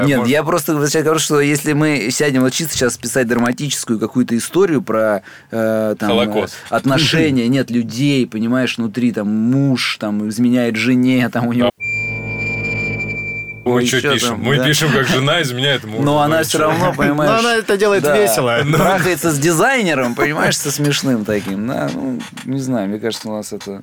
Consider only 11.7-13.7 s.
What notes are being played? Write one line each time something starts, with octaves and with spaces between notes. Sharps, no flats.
G#1 A2 D7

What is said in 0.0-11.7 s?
Нет, может- я просто вначале говорю, что если мы сядем вот чисто сейчас писать драматическую какую-то историю про э, там, Холокост. э, отношения, нет, людей, понимаешь, внутри там муж там изменяет жене, там у него А